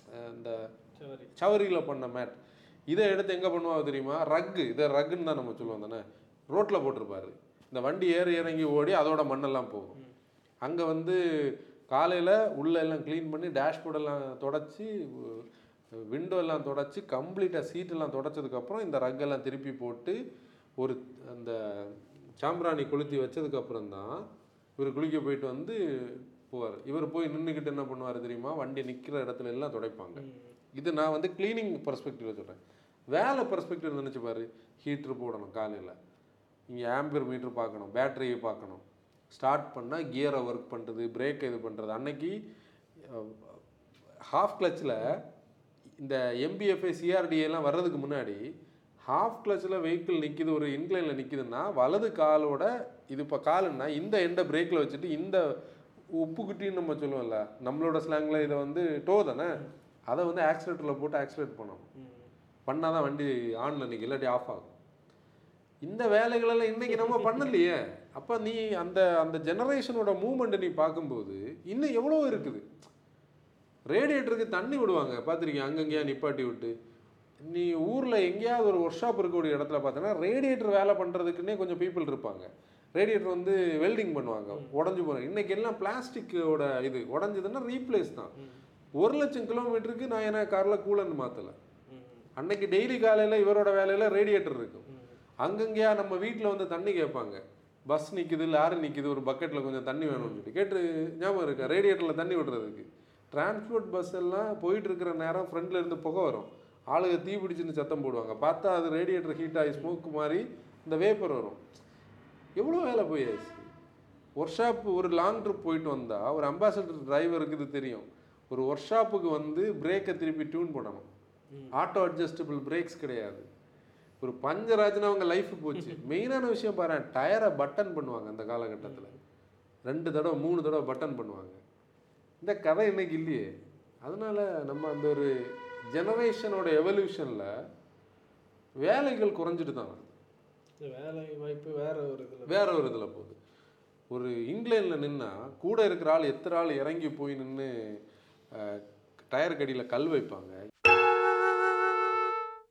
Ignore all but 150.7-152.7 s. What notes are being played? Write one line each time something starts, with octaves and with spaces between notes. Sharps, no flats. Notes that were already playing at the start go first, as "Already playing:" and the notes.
F#4 A4 A#4 G#5 E7